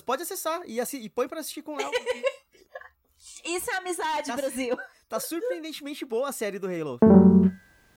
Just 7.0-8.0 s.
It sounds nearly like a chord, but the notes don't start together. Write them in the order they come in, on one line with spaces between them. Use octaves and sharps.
A3 F#2 G3 F#3